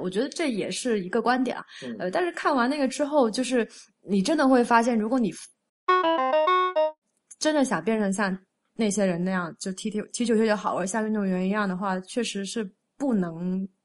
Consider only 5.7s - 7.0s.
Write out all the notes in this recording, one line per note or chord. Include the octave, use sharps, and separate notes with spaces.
F#4
E4
C4
D#4
F#4
D#4